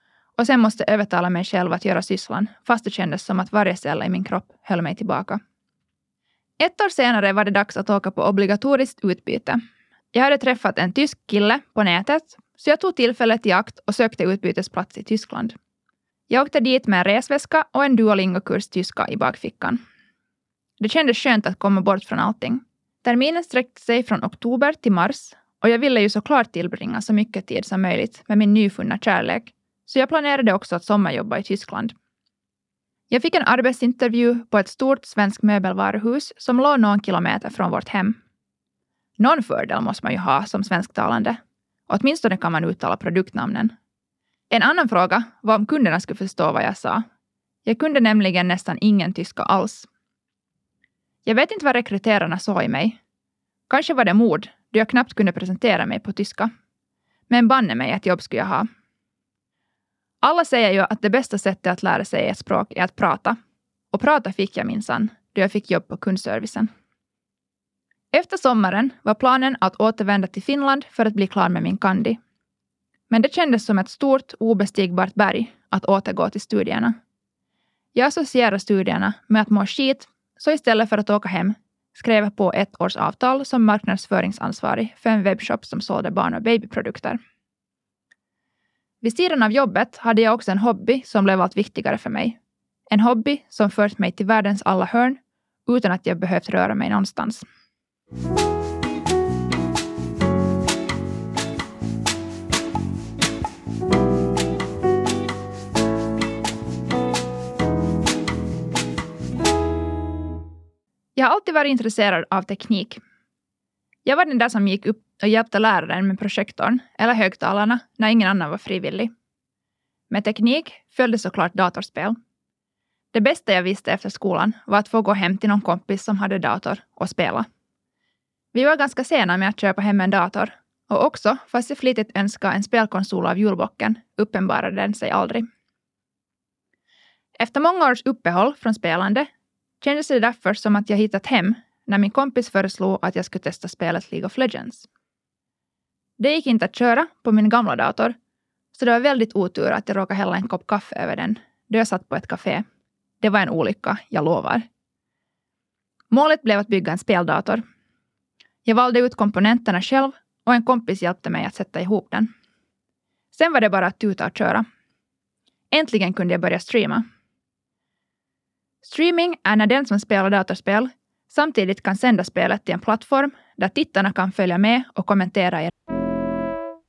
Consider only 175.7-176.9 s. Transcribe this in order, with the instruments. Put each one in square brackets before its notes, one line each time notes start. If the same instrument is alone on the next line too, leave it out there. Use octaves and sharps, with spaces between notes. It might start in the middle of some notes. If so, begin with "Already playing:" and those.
[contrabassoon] F1 [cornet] E4 [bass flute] C#5